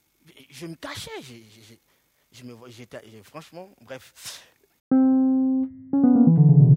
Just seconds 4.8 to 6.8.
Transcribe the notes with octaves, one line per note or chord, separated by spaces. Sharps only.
C4
C#4
B3
A#3
E3
D3
C#3
B2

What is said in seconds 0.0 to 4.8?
Je me cachais. Je, me, j'étais, franchement, bref.